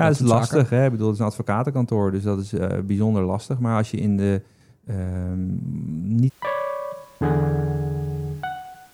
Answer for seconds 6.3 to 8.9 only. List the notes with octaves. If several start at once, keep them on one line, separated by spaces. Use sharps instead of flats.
C#5 D5 B5
E2 D3 G#4 F#5 G#5
F#5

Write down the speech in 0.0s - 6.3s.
dat is lastig. Hè? Ik bedoel, het is een advocatenkantoor, dus dat is eh, bijzonder lastig. Maar als je in de, ehm, niet